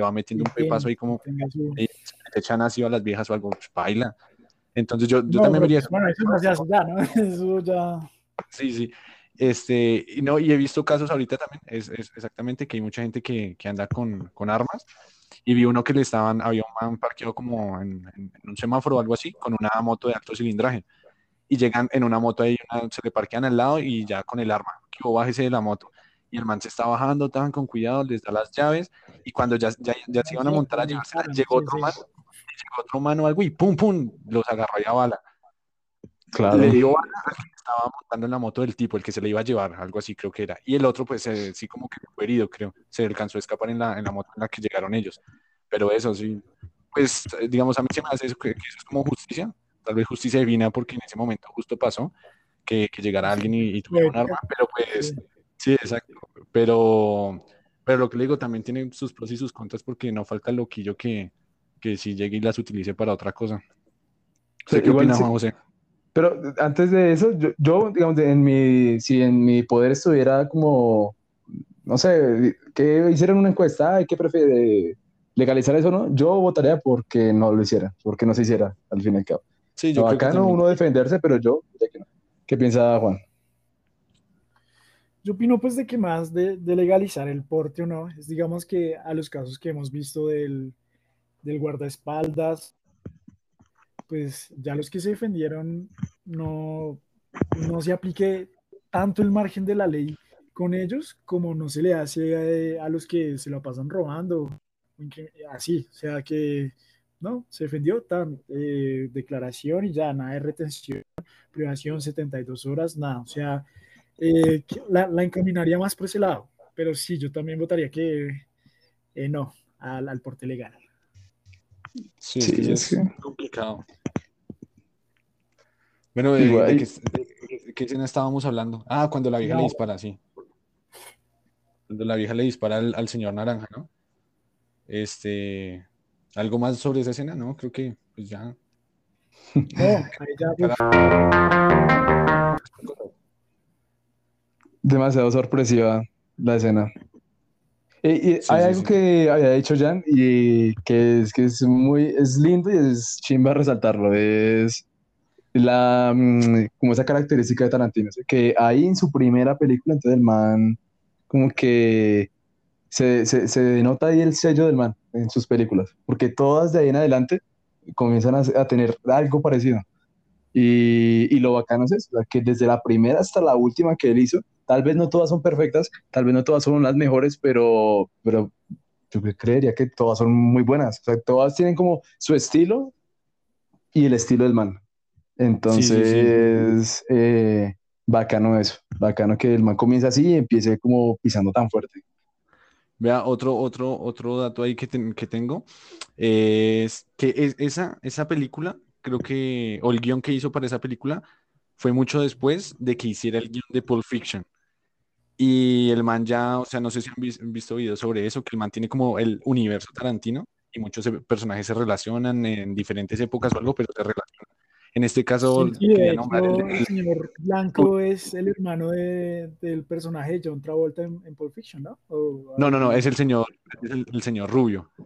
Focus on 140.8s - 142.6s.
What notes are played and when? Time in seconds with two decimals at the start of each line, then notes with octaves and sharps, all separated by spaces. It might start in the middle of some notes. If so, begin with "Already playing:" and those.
Already playing: A#2
140.92 F2 A#4
141.11 F2
141.32 F3
141.51 F3
141.70 D#2
141.89 C4
142.08 D#2
142.27 D#3